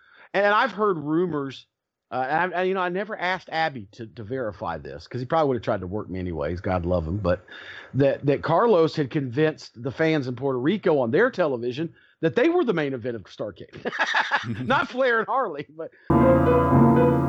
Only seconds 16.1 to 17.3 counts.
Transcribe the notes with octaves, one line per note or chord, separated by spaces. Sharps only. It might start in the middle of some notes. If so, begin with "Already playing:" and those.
Already playing: E2 C#3 F3 A#3
C5
B4
E2 C#3 F3 A#3
B4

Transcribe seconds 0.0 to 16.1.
And I've heard rumors uh, and, I, you know, I never asked Abby to, to verify this because he probably would have tried to work me anyways. God love him, but that that Carlos had convinced the fans in Puerto Rico on their television that they were the main event of Starrcade, not Flair and Harley, but